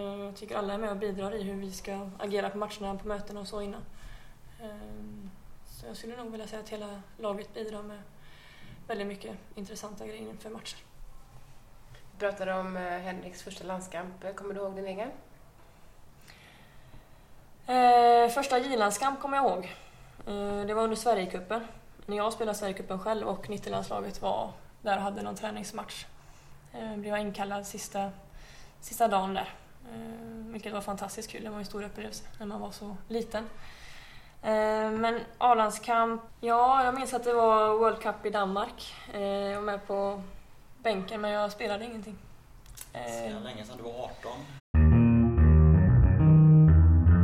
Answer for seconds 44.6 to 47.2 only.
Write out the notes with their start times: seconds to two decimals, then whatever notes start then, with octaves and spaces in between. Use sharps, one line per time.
44.75 D#2
44.91 A#2
45.38 D#2
45.74 F#2
45.87 B1
46.03 F#2
46.20 D#3
46.68 E2
47.06 F2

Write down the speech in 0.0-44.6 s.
Jag tycker alla är med och bidrar i hur vi ska agera på matcherna, på mötena och så innan. Så jag skulle nog vilja säga att hela laget bidrar med väldigt mycket intressanta grejer inför matcher. Du pratade om eh, Henriks första landskamp. Kommer du ihåg din egen? Eh, första J-landskamp kommer jag ihåg. Eh, det var under Sverigecupen. När jag spelade Sverigecupen själv och 90-landslaget var där och hade någon träningsmatch. Eh, blev jag inkallad sista, sista dagen där. Eh, vilket var fantastiskt kul. Det var en stor upplevelse när man var så liten. Eh, men A-landskamp, ja jag minns att det var World Cup i Danmark. Eh, jag var med på bänken men jag spelade ingenting. Så Eh, länge sedan du var 18.